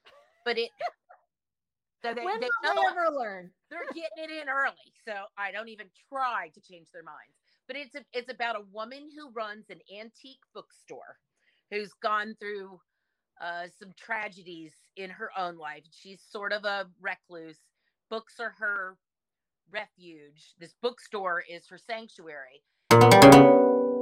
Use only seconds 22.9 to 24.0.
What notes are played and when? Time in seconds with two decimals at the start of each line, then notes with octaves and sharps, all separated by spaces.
22.91 A#2
23.01 B3
23.11 G3
23.22 C#3
23.32 B3